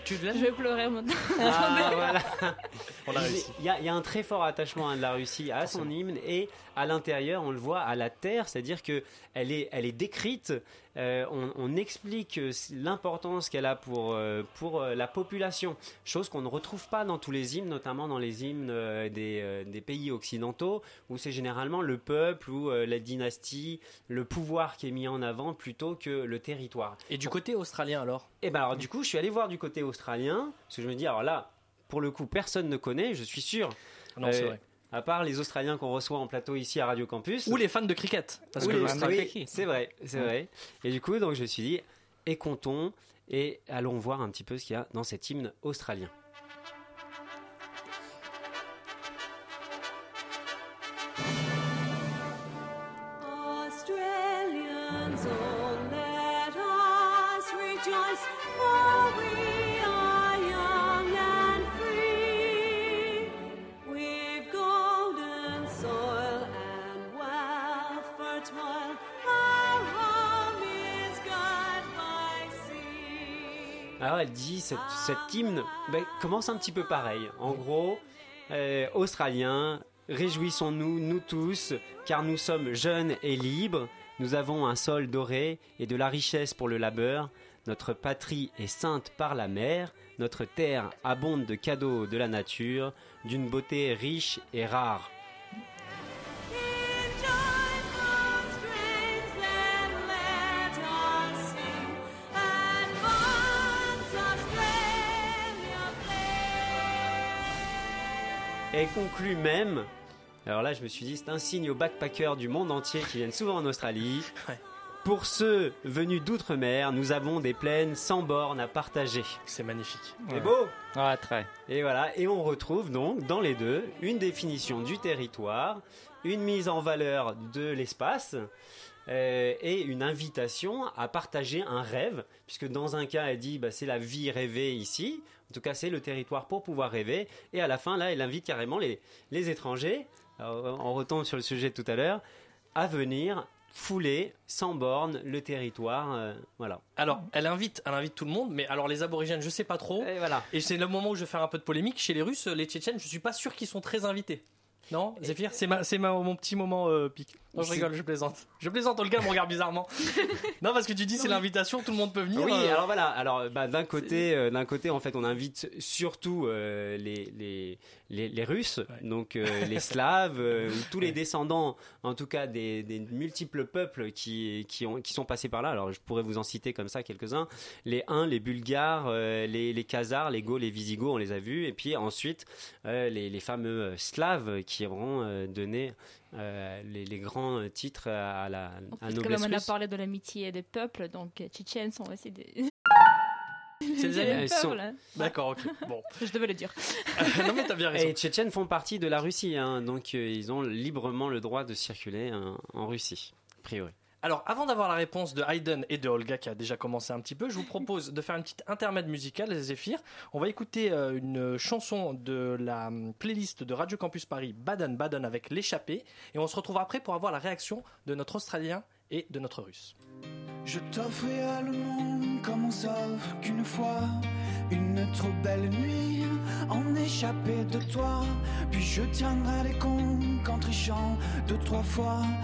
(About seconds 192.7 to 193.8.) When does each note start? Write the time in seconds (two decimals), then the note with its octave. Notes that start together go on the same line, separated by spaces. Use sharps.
192.86 F6
192.91 G#5
192.96 A#5
193.01 A5
193.06 F#6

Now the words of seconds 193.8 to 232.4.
C'est des. Ils sont- hein. D'accord, ok. Bon. Je devais le dire. non, mais t'as bien raison. Et les Tchétchènes font partie de la Russie, hein, donc euh, ils ont librement le droit de circuler hein, en Russie, a priori. Alors, avant d'avoir la réponse de Hayden et de Olga, qui a déjà commencé un petit peu, je vous propose de faire une petite intermède musicale, Zéphyr. On va écouter euh, une chanson de la hum, playlist de Radio Campus Paris, Baden Baden avec l'échappée. Et on se retrouve après pour avoir la réaction de notre Australien et de notre Russe. Je t'offrirai le monde comme on s'offre qu'une fois une trop belle nuit en échappé de toi. Puis je tiendrai les comptes qu'en trichant deux, trois fois,